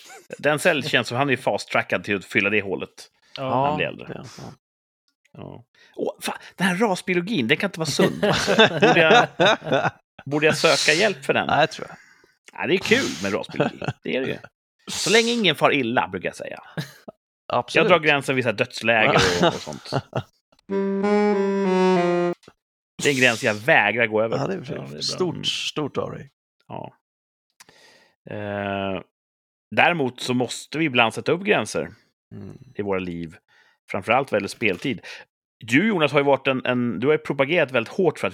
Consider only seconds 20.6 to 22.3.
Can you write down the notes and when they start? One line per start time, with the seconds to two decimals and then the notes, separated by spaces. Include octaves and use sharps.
20.71 G3
21.03 G#3
21.33 G3
21.65 F#3
21.97 F3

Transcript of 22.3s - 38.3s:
Det är en gräns jag vägrar gå över. Ja, det är, det är bra. Mm. stort, stort av dig. Ja. Eh, däremot så måste vi ibland sätta upp gränser Mm. i våra liv. Framförallt vad gäller speltid. Du Jonas har ju varit en, en, du har ju propagerat väldigt hårt för att